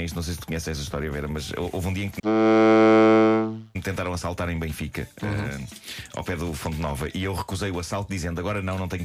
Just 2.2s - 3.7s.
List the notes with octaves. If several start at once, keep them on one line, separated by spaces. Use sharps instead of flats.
A2